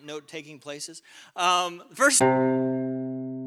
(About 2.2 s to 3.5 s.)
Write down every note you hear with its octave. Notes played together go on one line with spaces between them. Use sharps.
C3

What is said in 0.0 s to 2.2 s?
note taking places. Um, first